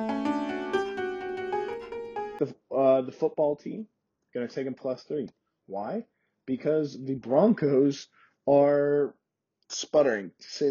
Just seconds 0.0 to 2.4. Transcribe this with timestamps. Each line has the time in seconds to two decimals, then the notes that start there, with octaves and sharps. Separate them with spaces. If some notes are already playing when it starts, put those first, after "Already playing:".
Already playing: A3
0.09 C#4
0.25 D4
0.49 F#4
0.73 G4
0.97 F#4
1.21 F#4
1.37 F#4
1.52 G#4
1.68 A#4
1.92 A#4
2.16 G#4